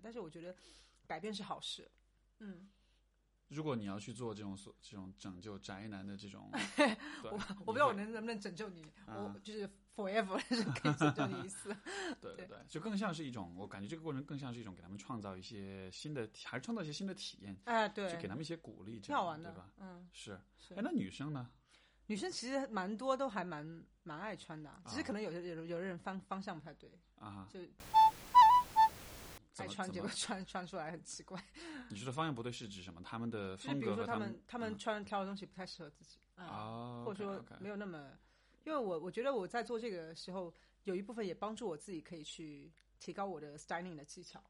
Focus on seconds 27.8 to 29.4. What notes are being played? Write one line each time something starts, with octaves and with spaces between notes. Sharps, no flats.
A5
B5
A5
B5
A5